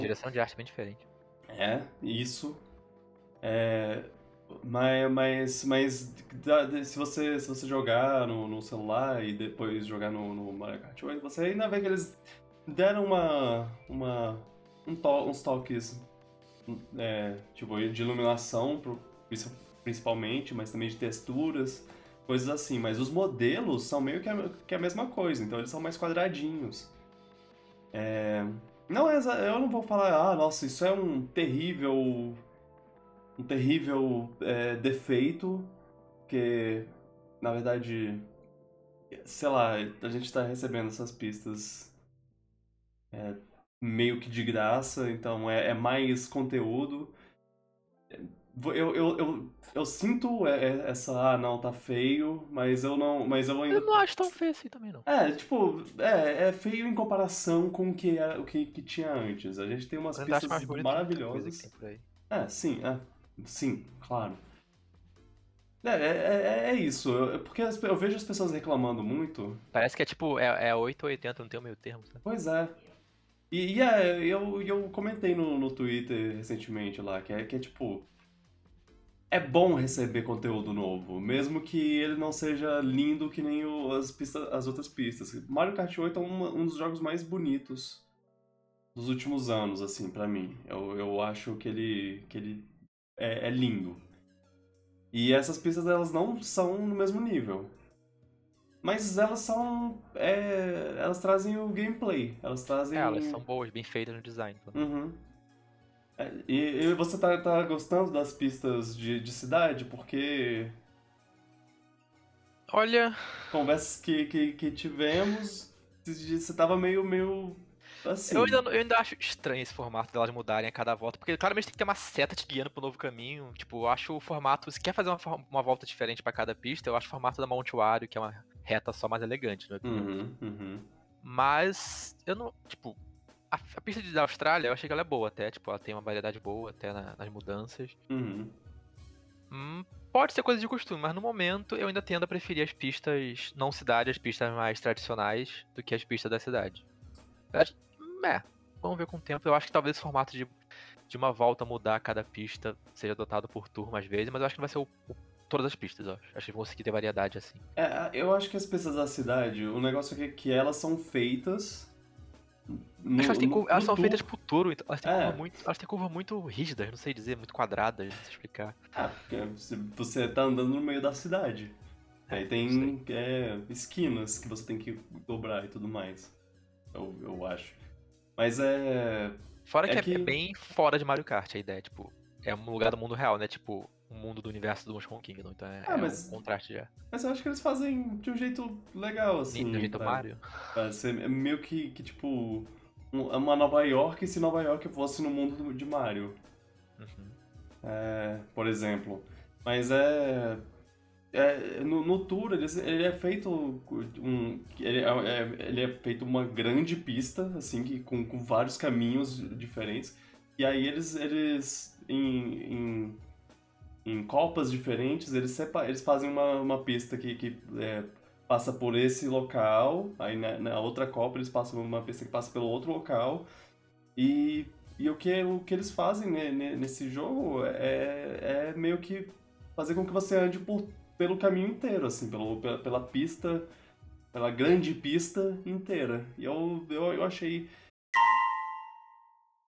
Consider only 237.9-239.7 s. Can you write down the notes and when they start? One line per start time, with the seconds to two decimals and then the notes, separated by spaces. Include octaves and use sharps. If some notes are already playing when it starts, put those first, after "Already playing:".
238.14 A5 A#5 C6 A#6 B6